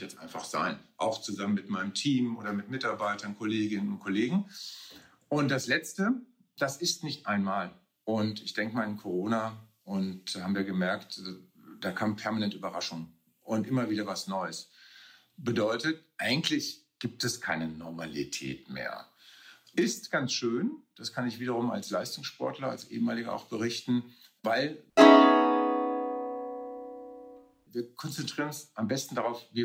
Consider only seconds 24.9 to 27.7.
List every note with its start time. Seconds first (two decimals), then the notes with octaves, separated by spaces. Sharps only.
24.97 B3 C#4 D#4 G#4 E5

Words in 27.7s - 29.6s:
wir konzentrieren uns am besten darauf, wie